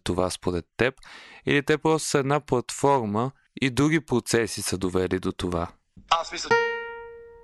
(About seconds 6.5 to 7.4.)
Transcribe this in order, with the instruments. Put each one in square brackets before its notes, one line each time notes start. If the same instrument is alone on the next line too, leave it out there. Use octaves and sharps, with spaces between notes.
[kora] A#4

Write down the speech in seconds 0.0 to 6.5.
това според теб? Или те просто са една платформа и други процеси са довели до това? Аз мисля,